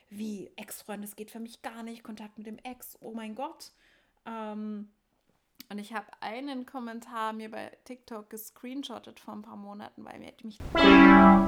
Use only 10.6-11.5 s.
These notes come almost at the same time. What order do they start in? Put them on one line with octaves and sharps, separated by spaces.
E4 C#4 G3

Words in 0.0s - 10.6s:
Wie Ex-Freund, das geht für mich gar nicht. Kontakt mit dem Ex, oh mein Gott. Ähm, und ich habe einen Kommentar mir bei TikTok gescreenshottet vor ein paar Monaten, weil mich